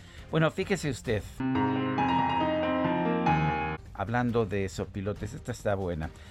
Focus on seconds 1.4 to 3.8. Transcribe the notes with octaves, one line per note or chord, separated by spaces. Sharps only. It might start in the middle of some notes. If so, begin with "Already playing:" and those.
Already playing: C3
G#2 A#5
C4
F2 G#5
A#5
F2 A#5
A#5
D#4
C4
F3
A#3
D#2 G#5
D#2